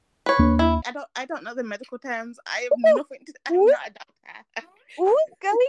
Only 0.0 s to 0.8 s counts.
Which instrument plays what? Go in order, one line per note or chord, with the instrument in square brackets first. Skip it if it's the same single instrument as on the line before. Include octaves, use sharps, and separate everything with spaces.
[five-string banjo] B4 C#5
[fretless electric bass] D#2 A#3 D4
[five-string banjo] E4